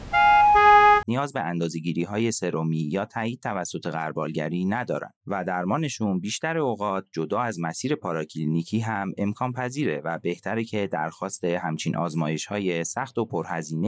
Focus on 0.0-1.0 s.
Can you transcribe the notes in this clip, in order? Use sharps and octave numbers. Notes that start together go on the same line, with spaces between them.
F5 G#5
G#4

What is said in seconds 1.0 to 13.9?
نیاز به اندازگیری های سرومی یا تایید توسط غربالگری ندارن و درمانشون بیشتر اوقات جدا از مسیر پاراکلینیکی هم امکان پذیره و بهتره که درخواست همچین آزمایش های سخت و پرهزینه